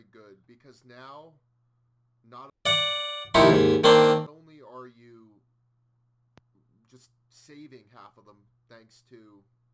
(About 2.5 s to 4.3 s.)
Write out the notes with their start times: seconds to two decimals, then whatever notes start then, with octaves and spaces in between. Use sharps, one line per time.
2.66 D5 F#5
3.34 D#2 C3 F3 D#4 E4 C#6
3.50 D#2 G#2
3.84 D#3 A#3 C4 D4 C6